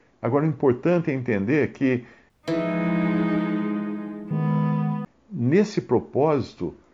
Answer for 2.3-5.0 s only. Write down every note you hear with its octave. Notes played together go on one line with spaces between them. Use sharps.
E3 F3 G#3 D#4
D#3 G#3 B3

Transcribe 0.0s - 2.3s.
Agora, o importante é entender que